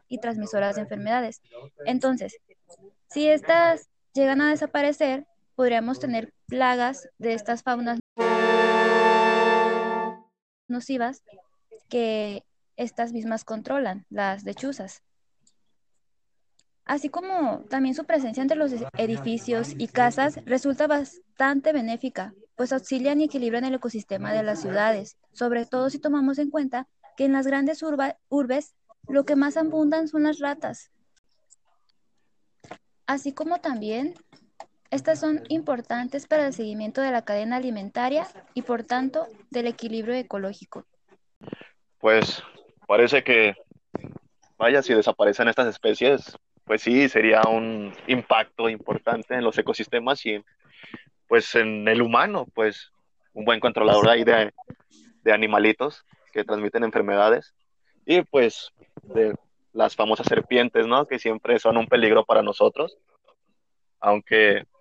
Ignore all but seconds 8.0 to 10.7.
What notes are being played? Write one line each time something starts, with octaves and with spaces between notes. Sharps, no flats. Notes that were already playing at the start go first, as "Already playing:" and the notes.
F#3 A3 A#3 A#4 A5